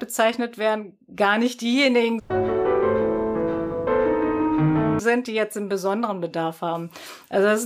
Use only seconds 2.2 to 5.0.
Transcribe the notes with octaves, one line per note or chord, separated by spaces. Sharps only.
A2 F#4
A3 F#4 A4
A3 G4 B4
A2 A4 C5
E3
A3
E3
E3
E3
B3 A4 C5
D#4
D#4
D#4
D#3
A3